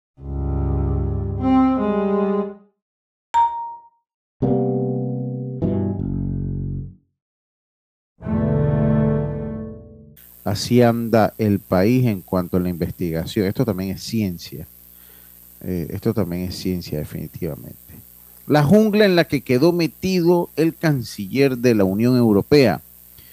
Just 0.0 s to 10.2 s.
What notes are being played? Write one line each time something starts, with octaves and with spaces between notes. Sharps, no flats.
C#2 G2
C4
G3 G#3
A#5
C3 G3 A#3 B3
G2 B2 E3
F#1
B1 E2 G#2 D3 A3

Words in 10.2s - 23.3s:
Así anda el país en cuanto a la investigación. Esto también es ciencia. Eh, esto también es ciencia, definitivamente. La jungla en la que quedó metido el canciller de la Unión Europea